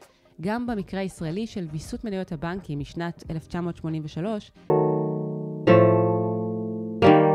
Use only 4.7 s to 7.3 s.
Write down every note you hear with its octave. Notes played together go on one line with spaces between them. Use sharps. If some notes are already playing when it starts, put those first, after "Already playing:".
Already playing: D#3 F#3 A3
A2 F3 A3
D#3 G3 A#3